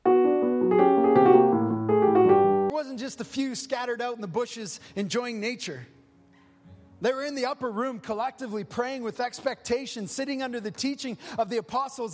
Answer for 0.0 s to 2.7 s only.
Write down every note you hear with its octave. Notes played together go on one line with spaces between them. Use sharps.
B3 F#4
D4
B3
F#3
G#4
C#4 G4
A#3
G#4
C3 G4
F#4
A#3 G4
A2
A2
A3 G#4
G4
A2
F#4
G2 G4
G2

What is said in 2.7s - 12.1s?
wasn't just a few scattered out in the bushes enjoying nature. They were in the upper room collectively praying with expectation, sitting under the teaching of the apostles